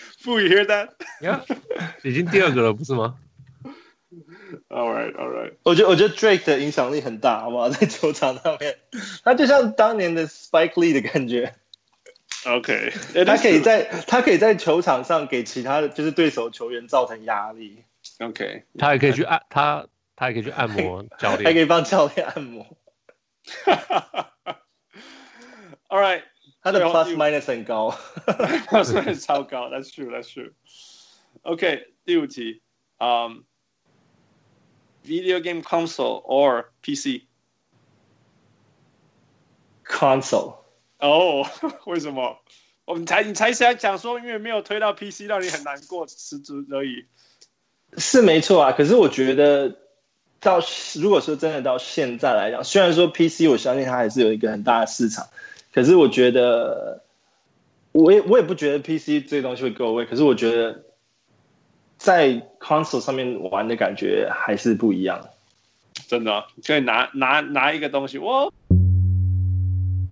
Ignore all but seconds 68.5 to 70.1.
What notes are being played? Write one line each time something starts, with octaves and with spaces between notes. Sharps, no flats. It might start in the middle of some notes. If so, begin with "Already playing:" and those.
F#2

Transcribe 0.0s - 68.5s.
Fu, you hear that? Yeah. 已经第二个了，不是吗 All right, all right. 我觉得我觉得 Drake 的影响力很大，好不好？在球场上面，他就像当年的 Spike Lee 的感觉。OK，他可以在他可以在球场上给其他的就是对手球员造成压力。OK，他还可以去按他，他还可以去按摩教练，还可以帮教练按摩。All right，他的 plus minus 很高，plus minus 超高。That's true，That's true。OK，第五题，嗯、um,，video game console or PC？Console。哦，为什么？我们才你才想讲说，因为没有推到 PC，让你很难过，失足而已。是没错啊，可是我觉得到 如果说真的到现在来讲，虽然说 PC 我相信它还是有一个很大的市场，可是我觉得 我也我也不觉得 PC 这个东西会 go away，可是我觉得 在 console 上面玩的感觉还是不一样。真的，可以拿拿拿一个东西，哇！